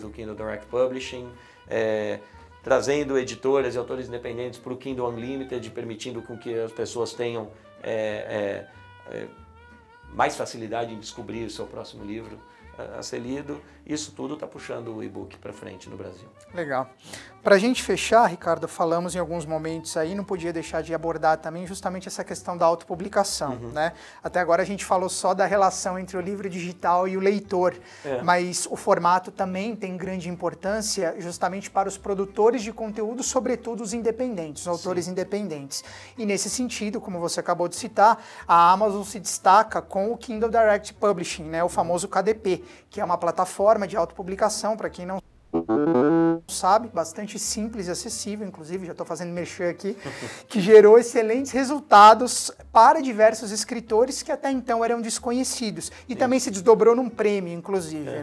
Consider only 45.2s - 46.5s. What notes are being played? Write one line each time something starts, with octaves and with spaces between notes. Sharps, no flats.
E2
A2
D3
E3
B2
D3
E3